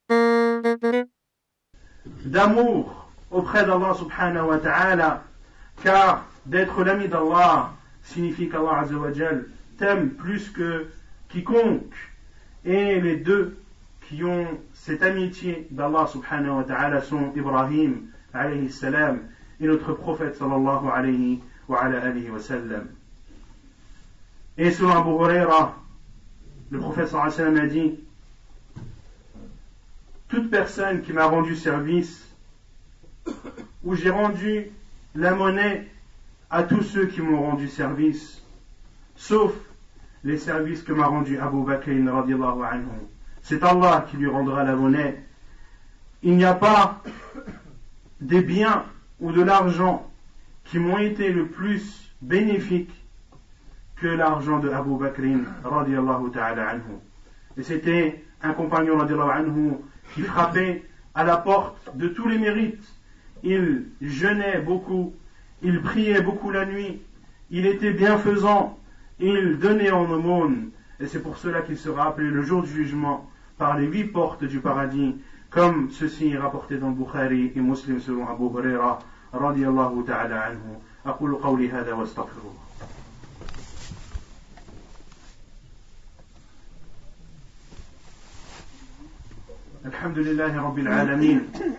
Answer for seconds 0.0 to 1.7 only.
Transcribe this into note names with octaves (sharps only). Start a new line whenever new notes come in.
A#3
A#3
A#3
B3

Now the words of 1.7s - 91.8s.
d'amour auprès d'Allah subhanahu wa ta'ala, car d'être l'ami d'Allah signifie qu'Allah t'aime plus que quiconque. Et les deux qui ont cette amitié d'Allah subhanahu wa ta'ala sont Ibrahim alayhi salam et notre prophète sallallahu alayhi wa alayhi wa sallam. Et selon Abu Huraira, le wa sallam a dit toute personne qui m'a rendu service, ou j'ai rendu la monnaie à tous ceux qui m'ont rendu service, sauf les services que m'a rendu Abu Bakr. C'est Allah qui lui rendra la monnaie. Il n'y a pas des biens ou de l'argent qui m'ont été le plus bénéfiques que l'argent de Abu Bakr anhu. Et c'était un compagnon anhu qui frappait à la porte de tous les mérites. Il jeûnait beaucoup, il priait beaucoup la nuit, il était bienfaisant, il donnait en aumône, et c'est pour cela qu'il sera appelé le jour du jugement par les huit portes du paradis, comme ceci est rapporté dans Bukhari et Muslim selon Abu Huraira, radiallahu ta'ala anhu. أقول قولي هذا واستغفر الله الحمد لله رب العالمين